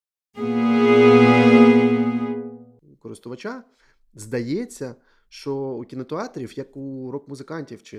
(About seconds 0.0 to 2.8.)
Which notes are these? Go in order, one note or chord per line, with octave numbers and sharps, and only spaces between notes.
A#2 B3 G#4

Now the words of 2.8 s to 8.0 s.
користувача, здається, що у кінотеатрів, як у рок-музикантів чи